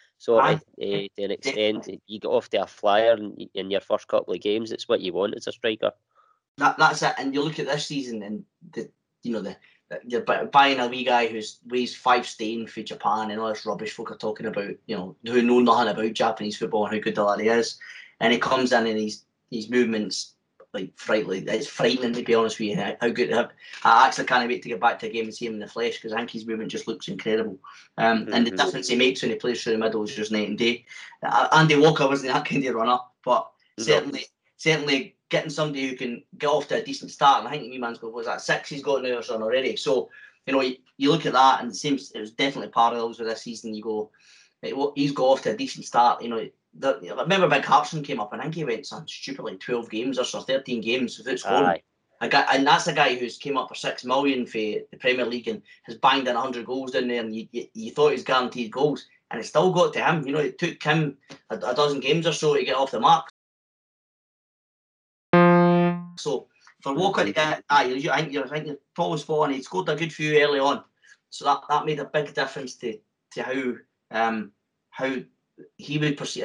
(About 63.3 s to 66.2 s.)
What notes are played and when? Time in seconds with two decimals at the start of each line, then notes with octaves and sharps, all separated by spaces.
65.33 F3